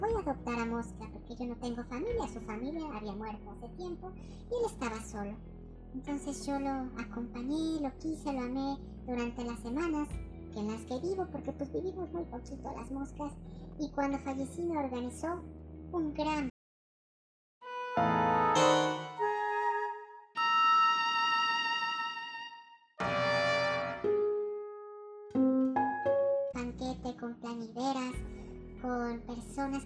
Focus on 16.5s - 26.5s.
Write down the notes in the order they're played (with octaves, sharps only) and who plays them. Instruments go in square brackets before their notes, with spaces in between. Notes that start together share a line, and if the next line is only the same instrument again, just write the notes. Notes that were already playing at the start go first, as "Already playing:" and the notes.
[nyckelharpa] B4
[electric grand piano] E2 A2 F5 [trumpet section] D#4 G#4 A4
[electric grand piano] D#3 [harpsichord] D4 F#4 C5 [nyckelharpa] F#5 B5
[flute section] G#4 A#5
[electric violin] A#5 [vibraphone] E6
[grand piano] F1 B1 [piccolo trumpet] D5
[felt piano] G#4
C4
G#5
C#5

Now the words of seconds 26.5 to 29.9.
banquete con planideras, con personas